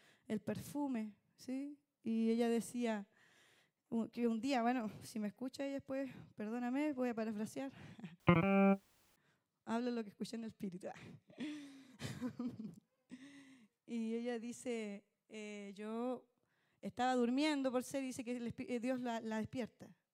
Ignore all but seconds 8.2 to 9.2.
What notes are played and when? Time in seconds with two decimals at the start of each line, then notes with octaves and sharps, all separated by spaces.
8.29 F3
8.36 E3
8.43 G3